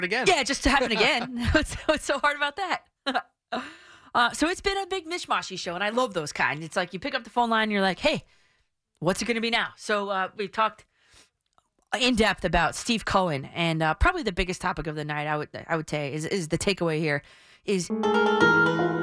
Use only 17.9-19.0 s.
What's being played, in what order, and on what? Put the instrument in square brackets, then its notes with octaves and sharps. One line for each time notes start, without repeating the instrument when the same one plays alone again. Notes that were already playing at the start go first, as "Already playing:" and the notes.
Already playing: [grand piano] G#3 A3
[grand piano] G#4 [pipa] A4
[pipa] A#4
A4
[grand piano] E3 [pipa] A#4
[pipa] B4
[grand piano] F4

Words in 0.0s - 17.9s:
it again. Yeah, just to happen again. what's, what's so hard about that? uh, so it's been a big mishmashy show, and I love those kind. It's like you pick up the phone line, and you're like, "Hey, what's it going to be now?" So uh, we've talked in depth about Steve Cohen, and uh, probably the biggest topic of the night, I would I would say, is is the takeaway here is